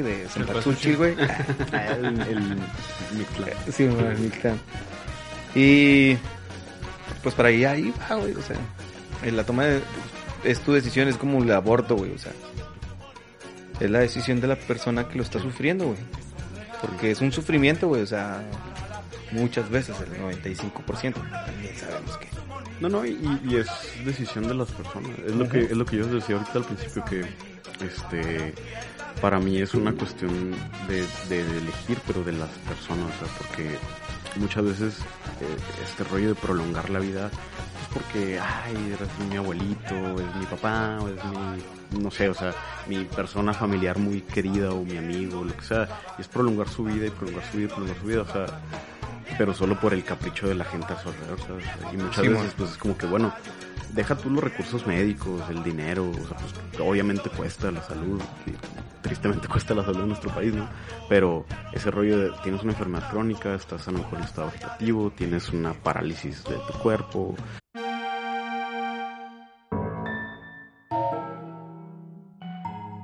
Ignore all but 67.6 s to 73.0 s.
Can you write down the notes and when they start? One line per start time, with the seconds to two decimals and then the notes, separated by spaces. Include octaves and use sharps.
67.74 A#3 G5
69.72 A1
70.06 A6
70.91 A#2 C#3 E4 C#5 E5 F5
71.12 E3 G3 D4 F#4 A#4 G#5
72.42 F3 F#5
72.65 G#2 G#4 F#5 A#5